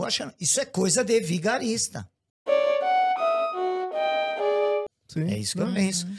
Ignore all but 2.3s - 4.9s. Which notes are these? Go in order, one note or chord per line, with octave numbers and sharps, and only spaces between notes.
C#5 D5
F#5
E5 D#6
F#4
D#5 G5
G#4 D5